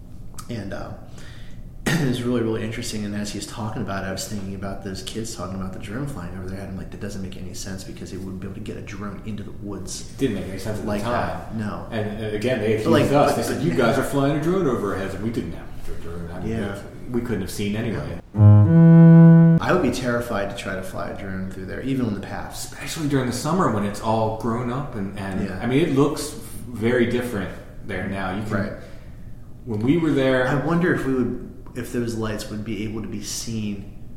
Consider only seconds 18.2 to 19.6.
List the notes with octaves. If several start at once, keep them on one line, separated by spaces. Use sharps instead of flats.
G#2
E3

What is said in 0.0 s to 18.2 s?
And uh, it was really, really interesting. And as he was talking about it, I was thinking about those kids talking about the drone flying over their head. I'm like, that doesn't make any sense because they wouldn't be able to get a drone into the woods. It didn't make any sense at Like the time. that, no. And, and again, they accused Like, us. They said, "You guys are flying a drone over our heads," and we didn't have a drone. I mean, Yeah. we couldn't have seen anyway.